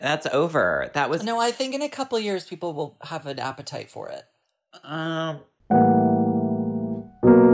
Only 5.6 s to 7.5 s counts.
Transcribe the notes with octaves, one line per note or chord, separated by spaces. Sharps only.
A2 E3 G3 A#3 F#5
B2 F#3 A#3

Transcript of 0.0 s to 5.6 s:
That's over. That was No, I think in a couple years people will have an appetite for it. um